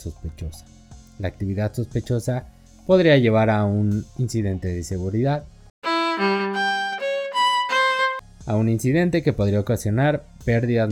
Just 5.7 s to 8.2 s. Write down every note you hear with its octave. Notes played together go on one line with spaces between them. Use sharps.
E4
G3
G5
C#5
B5
C5